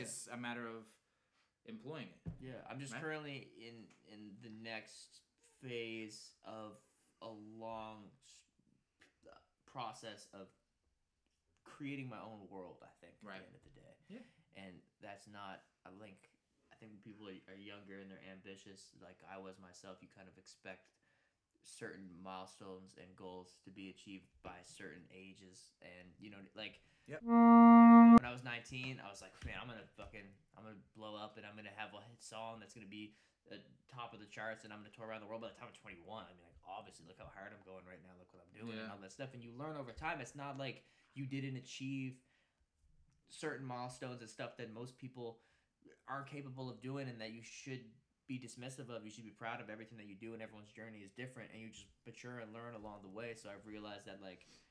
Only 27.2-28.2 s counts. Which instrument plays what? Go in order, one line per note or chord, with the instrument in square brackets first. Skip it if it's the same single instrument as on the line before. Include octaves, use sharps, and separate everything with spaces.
[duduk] A#3